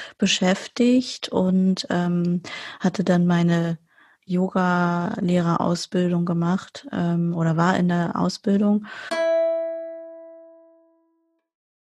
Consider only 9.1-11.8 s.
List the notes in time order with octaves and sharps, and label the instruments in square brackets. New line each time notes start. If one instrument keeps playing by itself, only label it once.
[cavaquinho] E4 E5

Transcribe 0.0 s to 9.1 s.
beschäftigt und ähm, hatte dann meine Yoga-Lehrerausbildung gemacht ähm, oder war in der Ausbildung.